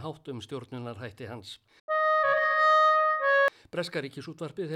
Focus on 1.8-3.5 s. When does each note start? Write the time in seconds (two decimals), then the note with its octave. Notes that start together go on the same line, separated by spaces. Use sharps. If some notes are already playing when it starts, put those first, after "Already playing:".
1.90 D#5
2.24 C#5
2.33 D#5
3.22 C#5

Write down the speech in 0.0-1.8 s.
hátt um stjórnunarhætti hans.